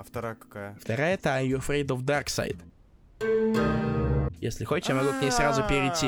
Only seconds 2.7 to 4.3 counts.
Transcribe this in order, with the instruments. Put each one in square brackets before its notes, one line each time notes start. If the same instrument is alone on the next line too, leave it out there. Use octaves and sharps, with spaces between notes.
[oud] A3
[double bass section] C2 B2 [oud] D#3 G3
[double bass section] C#2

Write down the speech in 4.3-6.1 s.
Если хочешь, я могу к ней сразу перейти.